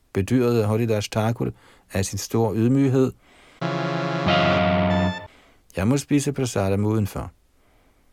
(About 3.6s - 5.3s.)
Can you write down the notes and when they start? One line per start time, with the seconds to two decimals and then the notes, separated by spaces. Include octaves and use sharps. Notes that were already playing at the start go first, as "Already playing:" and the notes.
3.61 C#3 E3 F3
4.26 F#2 D#5 F5
4.90 A5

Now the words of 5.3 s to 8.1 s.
jeg må spise prasadam udenfor.